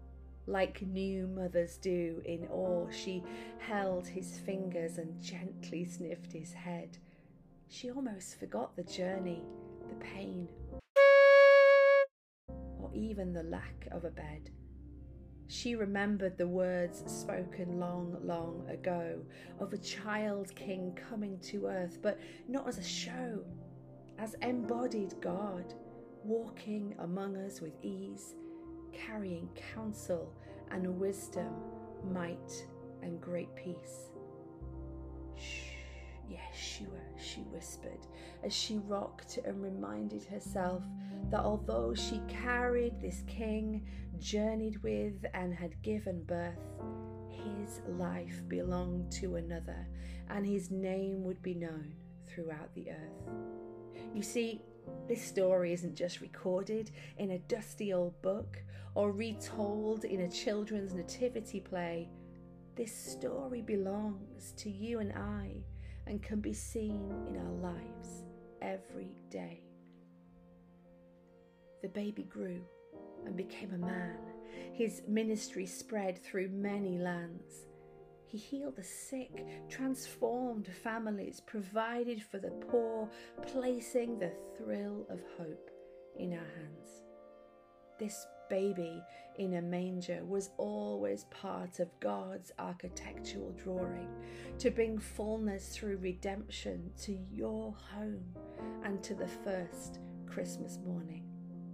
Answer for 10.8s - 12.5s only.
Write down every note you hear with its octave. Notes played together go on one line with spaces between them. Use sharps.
C#5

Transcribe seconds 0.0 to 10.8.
Like new mothers do in awe, she held his fingers and gently sniffed his head. She almost forgot the journey, the pain,